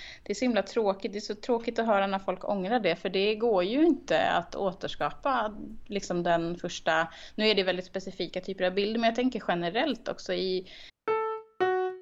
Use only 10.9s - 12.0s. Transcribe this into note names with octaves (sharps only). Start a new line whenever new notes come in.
A4
F#4